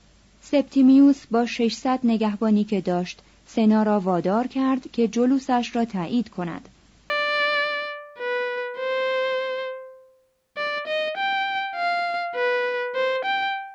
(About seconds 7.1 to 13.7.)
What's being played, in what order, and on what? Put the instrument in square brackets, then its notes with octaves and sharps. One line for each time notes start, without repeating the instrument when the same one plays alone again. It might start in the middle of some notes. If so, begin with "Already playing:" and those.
Already playing: [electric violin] D5
B4
C5
D5
D#5
G5
F5
B4
C5
G5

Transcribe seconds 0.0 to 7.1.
سپتیمیوس با 600 نگهبانی که داشت سنا را وادار کرد که جلوسش را تایید کند.